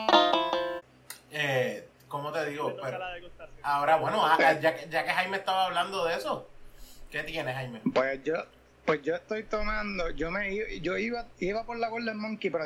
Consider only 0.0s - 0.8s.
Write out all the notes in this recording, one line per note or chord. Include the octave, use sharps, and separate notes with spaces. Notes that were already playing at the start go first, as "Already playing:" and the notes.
Already playing: A3
F#4
F3 D#4 F4
F3 E4
F3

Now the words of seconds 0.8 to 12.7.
eh, ¿cómo te digo? Me toca Pero- la degustación. ahora, bueno, ah, ah, ya, que- ya que Jaime estaba hablando de eso, ¿qué tienes, Jaime? Pues yo, pues yo estoy tomando, yo me i- yo iba, iba por la Golden Monkey, pero